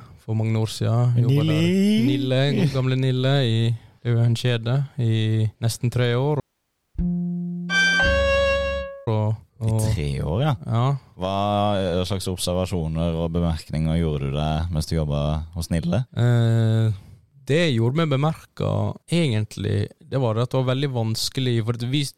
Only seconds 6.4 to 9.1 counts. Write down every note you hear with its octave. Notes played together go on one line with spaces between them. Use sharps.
F3
D6 G6
C#2 F#2 C#5